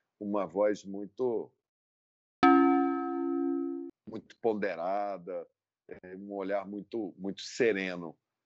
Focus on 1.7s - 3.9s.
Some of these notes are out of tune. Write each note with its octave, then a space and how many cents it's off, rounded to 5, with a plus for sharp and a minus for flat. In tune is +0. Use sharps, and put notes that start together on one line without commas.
C#4 +0 F4 -35